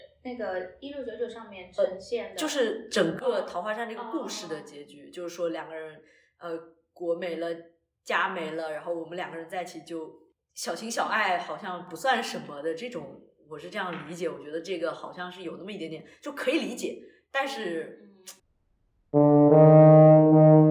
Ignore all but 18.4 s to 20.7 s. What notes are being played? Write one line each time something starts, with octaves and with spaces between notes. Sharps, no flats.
D3
D#3
D#3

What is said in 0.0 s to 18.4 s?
那个一六九九上面呈现的，就是整个《桃花扇》这个故事的结局，就是说两个人呃国没了，家没了，然后我们两个人在一起就小情小爱，好像不算什么的这种，我是这样理解。我觉得这个好像是有那么一点点就可以理解，但是嗯